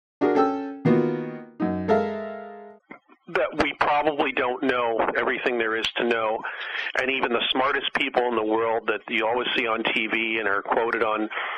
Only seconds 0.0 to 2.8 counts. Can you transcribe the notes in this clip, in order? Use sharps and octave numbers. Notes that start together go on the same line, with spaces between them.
D4 F#4 G#4 A#4
C#4 A4 G5 E6
D#3 A#3 B3 F4 F#4
F#2 D#4
G#3 A4 A#4 E5 F5